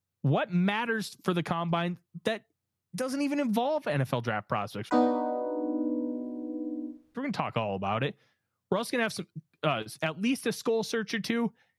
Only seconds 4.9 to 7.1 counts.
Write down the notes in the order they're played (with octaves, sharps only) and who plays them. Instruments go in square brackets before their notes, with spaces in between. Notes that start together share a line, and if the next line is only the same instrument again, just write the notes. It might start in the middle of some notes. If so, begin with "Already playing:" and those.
[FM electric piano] B3 D4 D#4 F#4 B4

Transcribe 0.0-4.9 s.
What matters for the combine that doesn't even involve NFL draft prospects?